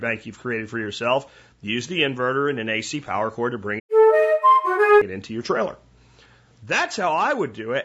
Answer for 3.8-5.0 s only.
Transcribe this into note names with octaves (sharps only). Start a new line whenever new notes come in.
A4
D#5
C6
F#4
G#4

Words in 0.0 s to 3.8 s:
bank you've created for yourself, use the inverter and an AC power cord to bring